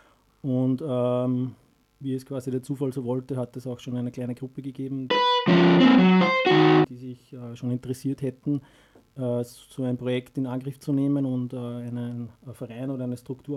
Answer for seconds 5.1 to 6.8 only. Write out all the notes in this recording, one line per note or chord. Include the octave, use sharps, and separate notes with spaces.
B4
F3 C#4
A#3 C4
F#3
C5
D#3 F#4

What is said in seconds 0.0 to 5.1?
und ähm, wie es quasi der Zufall so wollte, hat es auch schon eine kleine Gruppe gegeben,